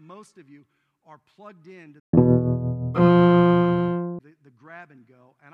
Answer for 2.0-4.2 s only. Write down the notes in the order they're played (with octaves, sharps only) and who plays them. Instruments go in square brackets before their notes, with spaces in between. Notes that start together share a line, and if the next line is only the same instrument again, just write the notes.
[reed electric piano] E2 B2
[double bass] F3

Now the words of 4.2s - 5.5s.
the, the grab and go. And